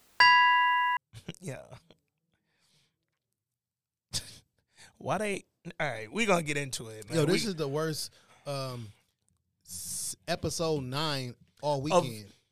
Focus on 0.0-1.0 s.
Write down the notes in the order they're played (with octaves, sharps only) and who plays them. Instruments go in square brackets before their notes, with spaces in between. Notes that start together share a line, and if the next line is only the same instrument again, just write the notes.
[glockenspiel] B5 G#6 B6 F7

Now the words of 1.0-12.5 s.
yo, why they? All right, we gonna get into it, man. Yo, this We- is the worst um, episode 9 all weekend.